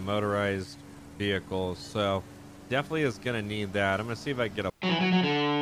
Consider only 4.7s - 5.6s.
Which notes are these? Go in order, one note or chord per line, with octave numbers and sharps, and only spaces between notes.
F#3
E3
F#3
F#3
D3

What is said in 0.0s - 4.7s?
motorized vehicle, so definitely is gonna need that. I'm gonna see if I can get a